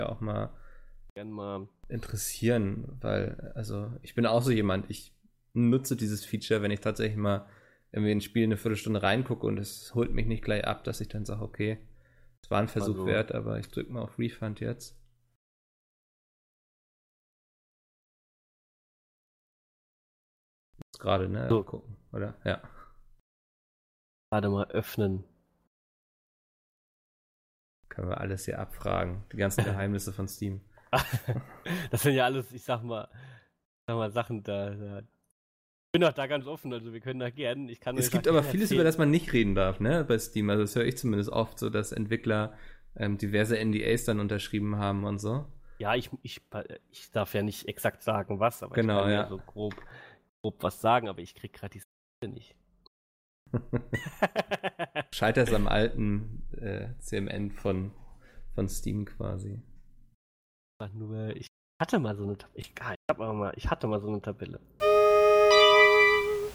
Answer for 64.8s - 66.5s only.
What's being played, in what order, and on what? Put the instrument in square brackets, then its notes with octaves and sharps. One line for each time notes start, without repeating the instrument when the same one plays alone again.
[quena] G#4 [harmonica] D#5
[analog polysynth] B5 D6